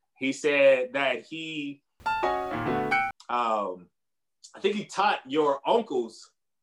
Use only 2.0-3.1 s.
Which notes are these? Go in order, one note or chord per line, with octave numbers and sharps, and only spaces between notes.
A5 F6
C#4 F#4 C#5 D#5 G#5
D#2 A#2
D3 A3 B3 F#4
G5 E6 F#6 C#7 D7